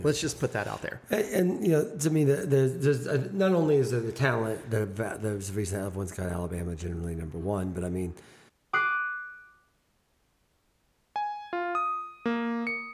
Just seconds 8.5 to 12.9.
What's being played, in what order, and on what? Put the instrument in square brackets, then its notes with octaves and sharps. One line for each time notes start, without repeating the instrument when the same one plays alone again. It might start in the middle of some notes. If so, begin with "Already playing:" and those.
[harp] D6 D#6 F#6 C7
[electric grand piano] G#5
F4
D#6
A#3
C#7